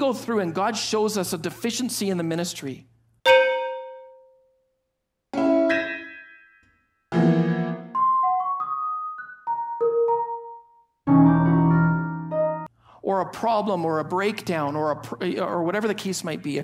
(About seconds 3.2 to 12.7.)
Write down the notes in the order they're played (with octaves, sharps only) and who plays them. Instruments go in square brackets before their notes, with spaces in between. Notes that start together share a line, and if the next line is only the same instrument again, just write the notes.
[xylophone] C5 A#5 G6 C#7 D#7 F#7
[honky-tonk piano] C#4 E4
G6 G#6 A#6 B6 D#7 E7
E3 F3 A#3 B3
[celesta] C6
F#5
C#6
D#6
F#6
A#5
A#4
A#5
[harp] E1 E3 C#4 D#4 A5 C#6
A#5 D6 G6
E4 F#4 A#5
F6 A6 A#6 D7
D#5 A#5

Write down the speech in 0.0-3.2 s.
go through and God shows us a deficiency in the ministry,